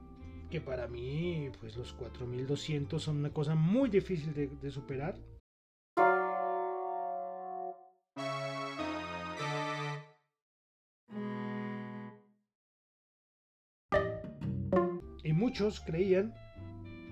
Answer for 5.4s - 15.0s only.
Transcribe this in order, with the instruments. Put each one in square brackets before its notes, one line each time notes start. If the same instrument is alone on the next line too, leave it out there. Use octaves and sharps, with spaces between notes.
[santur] F#3 D5 F5 C6
[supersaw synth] C#3 E5 C#6
F2 D#4 D#6
D3 A4 D#5 D6 B6
[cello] B2 G#3
[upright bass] A1 F2 [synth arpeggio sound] G4 D5 D#5
[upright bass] D2
C2 F#2
[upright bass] F3 [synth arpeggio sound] F#3 F4